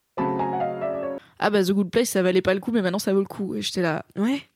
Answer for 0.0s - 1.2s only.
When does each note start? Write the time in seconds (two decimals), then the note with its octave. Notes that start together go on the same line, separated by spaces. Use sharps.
0.17 C#3 F#3 A3 C4 A5 B5
0.39 G#5 A#5
0.53 F#5
0.60 D#5 F5
0.81 D5 E5
0.93 D5
1.03 C#5